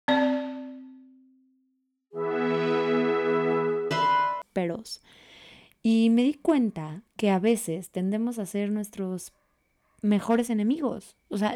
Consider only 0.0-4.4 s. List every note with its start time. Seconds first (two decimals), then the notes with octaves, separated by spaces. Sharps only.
0.08 C4 D5
2.12 E3 B3 G#4 E5
3.91 B4 D5 E5 C6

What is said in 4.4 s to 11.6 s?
peros. Y me di cuenta que a veces tendemos a ser nuestros mejores enemigos. O sea,